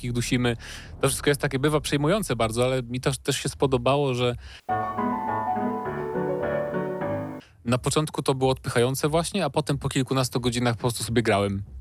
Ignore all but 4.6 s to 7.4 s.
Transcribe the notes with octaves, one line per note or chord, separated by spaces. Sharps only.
A2 F#5
C#6
G#3 B3 B5
A5
A2 G#5
F#5
G#3 B3
A4
D2 F#4
A4
D3 F#3 B4
C#5
D2 D5
C#5
D3 F#3
G#1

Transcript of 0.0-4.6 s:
ich dusimy. To wszystko jest takie, bywa przejmujące bardzo, ale mi też, też się spodobało, że